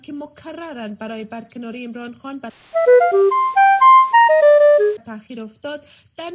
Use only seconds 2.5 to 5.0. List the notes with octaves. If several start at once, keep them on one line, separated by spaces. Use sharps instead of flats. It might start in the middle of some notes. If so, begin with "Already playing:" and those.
E5
B4
F5
G4
C6
G5
C6
A#5
D#5
D5
D5
G#4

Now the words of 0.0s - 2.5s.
که مکررن برای برکناری امران خان به